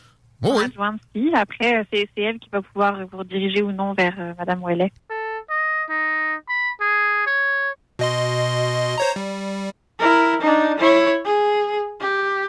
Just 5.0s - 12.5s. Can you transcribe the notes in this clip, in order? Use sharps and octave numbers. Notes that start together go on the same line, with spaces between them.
A4
D#5
D#4
B5
G#4
C#5
B2 D#5 C6
C5 C#5 A#5
G3
E4 A#4
D4 D#4
E4 C#5
G#4
G4